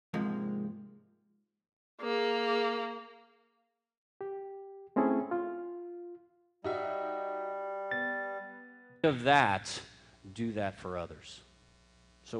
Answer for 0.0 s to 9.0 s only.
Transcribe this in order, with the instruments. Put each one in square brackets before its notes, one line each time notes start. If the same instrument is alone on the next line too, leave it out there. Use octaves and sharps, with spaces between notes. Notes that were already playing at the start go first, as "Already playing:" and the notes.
[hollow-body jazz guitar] G#2 C3 F3 G#3 A#3
[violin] A#3 [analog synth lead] G#4
[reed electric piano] G4
A3 C4 C#4 E4 G#4 A4
F4
[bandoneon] G3 [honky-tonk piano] D#4 F#4 E5
[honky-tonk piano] B3 [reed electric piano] A6